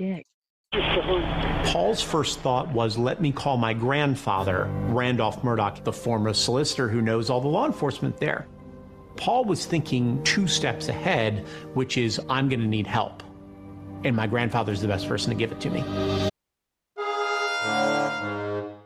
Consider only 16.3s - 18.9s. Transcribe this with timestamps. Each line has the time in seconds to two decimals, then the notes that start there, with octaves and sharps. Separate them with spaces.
16.98 D#4 G#4 B4 F5
17.62 A2 D3
18.18 G#2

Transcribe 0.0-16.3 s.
Yeah. Paul's first thought was, let me call my grandfather, Randolph Murdaugh, the former solicitor who knows all the law enforcement there. Paul was thinking two steps ahead, which is, I'm going to need help. And my grandfather's the best person to give it to me.